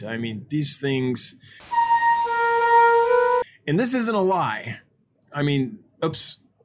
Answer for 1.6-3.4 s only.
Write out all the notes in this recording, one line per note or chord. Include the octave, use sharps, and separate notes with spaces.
A#5
A#4
A#4
B4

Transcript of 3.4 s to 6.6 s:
and this isn't a lie. I mean, oops,